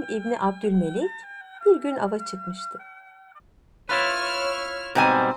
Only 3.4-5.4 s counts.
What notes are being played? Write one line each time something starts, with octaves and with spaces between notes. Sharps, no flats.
E4 F4 B4 C#5 F6
G#2 B2 G3 C4 C5 G#5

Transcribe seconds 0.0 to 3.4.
İbni Abdülmelik bir gün ava çıkmıştı.